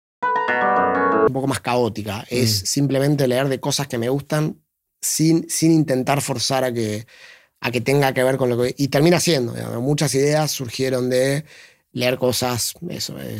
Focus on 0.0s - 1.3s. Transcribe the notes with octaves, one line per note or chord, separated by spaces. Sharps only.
B4
A#5
B2
G3
F#2
C#4
A2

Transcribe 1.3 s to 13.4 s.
un poco más caótica. Es mm. simplemente leer de cosas que me gustan sin, sin intentar forzar a que, a que tenga que ver con lo que... Y termina siendo. Muchas ideas surgieron de leer cosas, eso, de